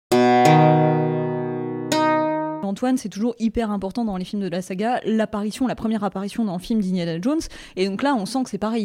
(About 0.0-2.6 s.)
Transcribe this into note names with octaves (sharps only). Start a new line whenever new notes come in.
B2
D#3
D#4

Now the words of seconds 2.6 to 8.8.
Antoine c'est toujours hyper important dans les films de la saga l'apparition la première apparition dans le film d'Indiana Jones. Et donc là on sent que c'est pareil.